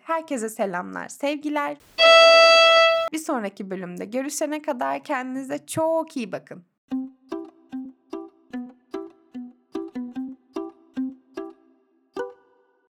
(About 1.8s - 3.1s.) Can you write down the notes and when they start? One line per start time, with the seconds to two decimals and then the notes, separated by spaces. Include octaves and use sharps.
2.01 E5